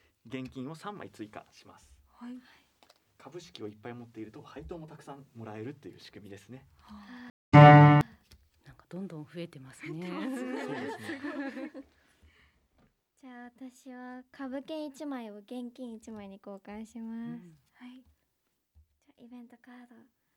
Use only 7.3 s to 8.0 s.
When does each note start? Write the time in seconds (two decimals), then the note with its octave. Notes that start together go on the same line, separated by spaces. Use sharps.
7.54 D3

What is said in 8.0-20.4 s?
なんかどんどん増えてますねそうですね。じゃあ私は株券1枚を現金1枚に交換しうます、んはい。じゃあイベントカード。